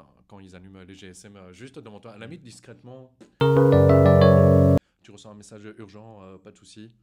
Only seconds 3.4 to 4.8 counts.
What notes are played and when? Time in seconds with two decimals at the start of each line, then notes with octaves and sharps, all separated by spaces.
3.41 C#3 A#4
3.56 C#3 B4
3.72 F#2 D5
3.89 C#3 E5
4.05 F#2 D5
4.21 F#2 C#5
4.37 C#3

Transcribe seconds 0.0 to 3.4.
quand ils allument les GSM euh, juste devant toi. À la limite, discrètement,